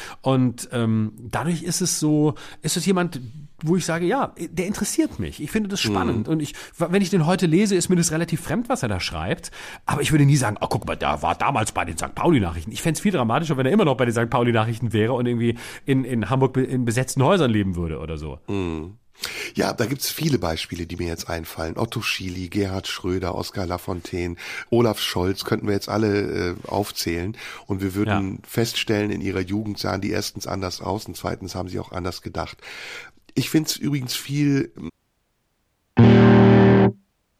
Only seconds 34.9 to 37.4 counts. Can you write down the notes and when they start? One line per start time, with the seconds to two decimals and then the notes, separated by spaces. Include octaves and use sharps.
35.99 A#2 G3